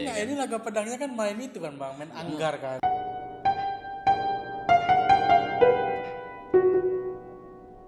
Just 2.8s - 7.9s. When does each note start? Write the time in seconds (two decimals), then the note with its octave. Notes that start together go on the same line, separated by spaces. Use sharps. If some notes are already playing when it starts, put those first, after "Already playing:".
2.83 F#5
3.45 G5
4.07 G5
4.69 F5
4.89 F#5
5.09 G5
5.29 F5
5.61 B4
6.54 F#4
6.74 F#4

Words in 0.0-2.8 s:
ya Enggak, ini laga pedangnya kan main itu kan bang, main anggar kan.